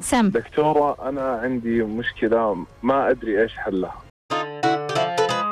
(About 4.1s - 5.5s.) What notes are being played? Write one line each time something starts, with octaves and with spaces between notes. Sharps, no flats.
D3 D#4 F4
D3 E4 F#4
G4
F3 E4 F#4
A4 B4
G#3 B4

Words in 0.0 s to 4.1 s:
سم. دكتورة أنا عندي مشكلة ما أدري إيش حلها.